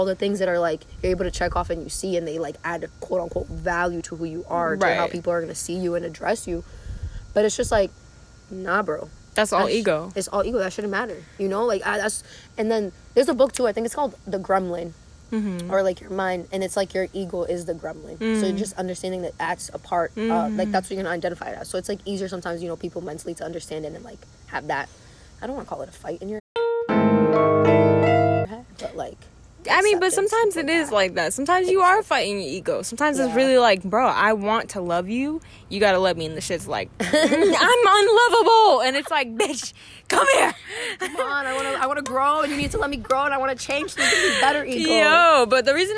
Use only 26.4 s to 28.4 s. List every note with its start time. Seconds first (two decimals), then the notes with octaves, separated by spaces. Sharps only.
26.56 A#4
26.89 G#2 D#3 E3 G#3 A3 C4 A4
27.33 E5 C#6
27.65 E4 A4 D5 E5
28.03 E5 F5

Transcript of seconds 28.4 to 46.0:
head, but like I mean, but sometimes it that. like that. Sometimes you are fighting your ego. Sometimes it's really like, bro, I want to love you. You gotta love me. And the shit's like, I'm unlovable. And it's like, bitch, come here. Come on, I want to. I want to grow, and you need to let me grow, and I want to change so you can be better, ego. Yo, but the reason